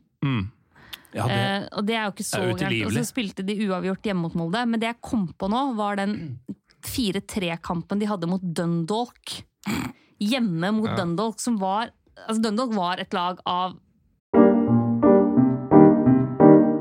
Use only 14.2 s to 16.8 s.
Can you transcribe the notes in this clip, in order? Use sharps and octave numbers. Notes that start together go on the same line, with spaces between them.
G3 A#3 D4
A#2
G3 A#3 D4
C3
D#3 G3 A#3 D4
C3
D#3 G3 A#3 D4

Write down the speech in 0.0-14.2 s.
Mm. Ja, det, Eh, og det er jo ikke så er. Og så spilte de uavgjort hjemme mot Molde. Men det jeg kom på nå, var den 4-3-kampen de hadde mot Dundalk. Hjemme mot Ja. Dundalk, som var altså Dundalk var et lag av